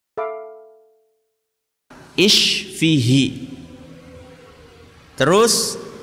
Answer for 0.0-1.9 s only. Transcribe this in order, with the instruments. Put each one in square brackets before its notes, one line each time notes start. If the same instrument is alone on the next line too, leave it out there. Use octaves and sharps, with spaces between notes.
[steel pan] A4 E5 F5 B5 D6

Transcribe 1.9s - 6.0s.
Isfihi. Terus